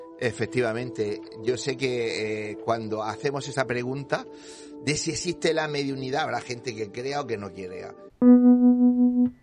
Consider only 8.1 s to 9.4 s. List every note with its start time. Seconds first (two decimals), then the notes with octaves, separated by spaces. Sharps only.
8.22 B3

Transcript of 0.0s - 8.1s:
Efectivamente, yo sé que eh, cuando hacemos esa pregunta de si existe la mediunidad, habrá gente que crea o que no crea.